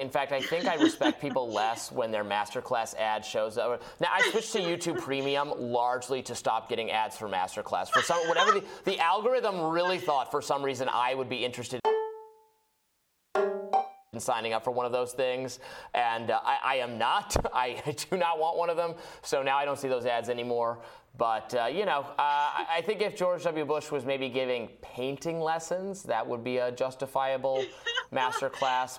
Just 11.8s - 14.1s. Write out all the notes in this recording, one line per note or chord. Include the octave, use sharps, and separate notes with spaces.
A4
G3 G#3
G5